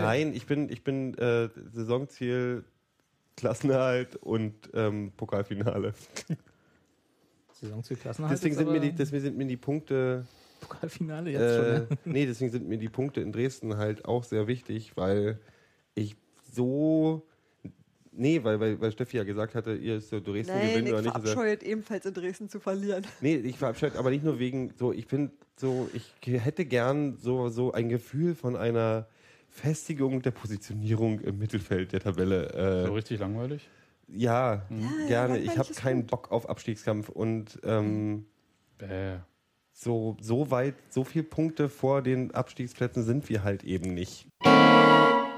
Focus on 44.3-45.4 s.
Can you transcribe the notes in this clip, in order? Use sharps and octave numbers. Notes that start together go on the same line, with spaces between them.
D#3 A3 A#3 C4 C#4 A#4 F#5 B5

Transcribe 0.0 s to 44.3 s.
Nein, ich bin, ich bin äh, Saisonziel Klassenerhalt und ähm, Pokalfinale. Saisonziel Klassenerhalt. Deswegen sind, mir die, deswegen sind mir die Punkte Pokalfinale jetzt schon. Äh, ne? nee, deswegen sind mir die Punkte in Dresden halt auch sehr wichtig, weil ich so nee, weil, weil, weil Steffi ja gesagt hatte, ihr ist so Dresden Nein, gewinnt ich oder nicht. Also, verabscheut ebenfalls in Dresden zu verlieren. nee, ich verabscheut, aber nicht nur wegen so, ich bin so, ich hätte gern so, so ein Gefühl von einer Festigung der Positionierung im Mittelfeld der Tabelle. Äh, So richtig langweilig? Ja, gerne. Ich habe keinen gut. Bock auf Abstiegskampf und ähm, Bäh. So, so weit, so viele Punkte vor den Abstiegsplätzen sind wir halt eben nicht.